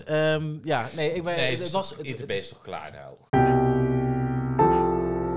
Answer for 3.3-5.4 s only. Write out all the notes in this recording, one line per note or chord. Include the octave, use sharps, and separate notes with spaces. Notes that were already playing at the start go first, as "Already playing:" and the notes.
C2 B2 G4 G5
C2 C3 F3 A4 A5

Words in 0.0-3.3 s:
Ehm, ja, nee, ik ben, Nee, het, was... Het, ITB is toch klaar nou?